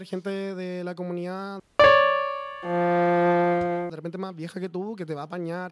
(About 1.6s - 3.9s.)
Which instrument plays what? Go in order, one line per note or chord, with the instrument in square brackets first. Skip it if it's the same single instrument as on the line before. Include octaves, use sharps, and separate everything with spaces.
[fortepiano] C#5 D5
[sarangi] F3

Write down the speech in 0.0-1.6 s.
gente de la comunidad,